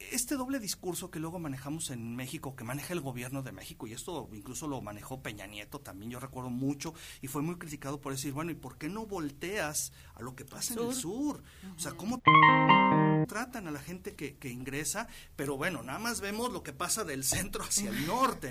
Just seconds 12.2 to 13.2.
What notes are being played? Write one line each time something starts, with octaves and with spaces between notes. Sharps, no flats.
D#3 C6
C#6
A#5 C6
C4
G3 A#5 C6
D#3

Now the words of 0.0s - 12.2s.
este doble discurso que luego manejamos en México, que maneja el gobierno de México, y esto incluso lo manejó Peña Nieto también, yo recuerdo mucho, y fue muy criticado por decir, bueno, ¿y por qué no volteas a lo que pasa en el sur? O sea, ¿cómo